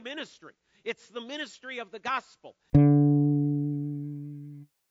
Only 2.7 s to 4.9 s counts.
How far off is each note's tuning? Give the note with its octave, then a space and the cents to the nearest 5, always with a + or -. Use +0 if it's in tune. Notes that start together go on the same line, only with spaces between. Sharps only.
D3 -20